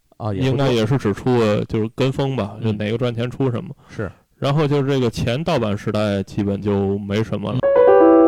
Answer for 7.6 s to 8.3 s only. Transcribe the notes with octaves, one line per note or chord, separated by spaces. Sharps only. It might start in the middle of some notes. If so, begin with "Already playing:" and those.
C#5
B4
G4
E4